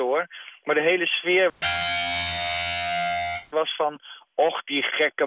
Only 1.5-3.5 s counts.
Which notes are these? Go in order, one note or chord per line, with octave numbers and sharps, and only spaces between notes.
F5 G5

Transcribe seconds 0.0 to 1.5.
hoor, maar de hele sfeer